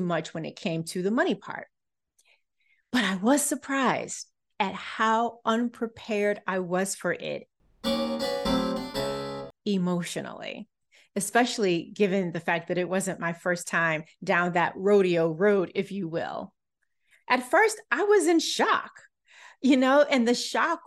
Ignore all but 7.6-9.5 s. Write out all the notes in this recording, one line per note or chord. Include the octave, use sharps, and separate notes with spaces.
D#2 C#4 F#5 A#5 C#6 D6
C#4 F#4 B4 D5
F#3 A3 C4 E4 F4 G4
D4
C#2 C#3 C#4 E5 A5